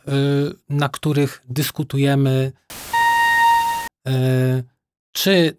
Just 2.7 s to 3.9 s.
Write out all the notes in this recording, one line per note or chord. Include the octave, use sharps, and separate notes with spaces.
A#5